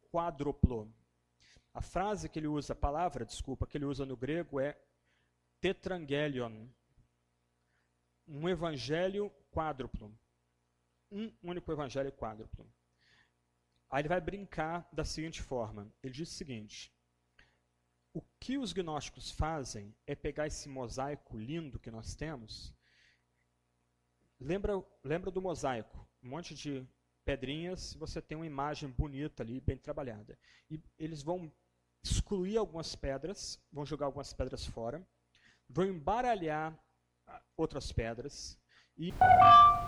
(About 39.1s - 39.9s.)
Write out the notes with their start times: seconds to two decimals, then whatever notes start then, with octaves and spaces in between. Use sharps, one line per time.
39.21 F#5
39.31 F5
39.41 D6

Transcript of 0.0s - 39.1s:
quádruplo. A frase que ele usa, a palavra, desculpa, que ele usa no grego é tetrangelion. Um evangelho quádruplo. Um único evangelho quádruplo. Aí ele vai brincar da seguinte forma: ele diz o seguinte. O que os gnósticos fazem é pegar esse mosaico lindo que nós temos. Lembra, lembra do mosaico? Um monte de pedrinhas, você tem uma imagem bonita ali, bem trabalhada. E eles vão excluir algumas pedras, vão jogar algumas pedras fora, vão embaralhar outras pedras, e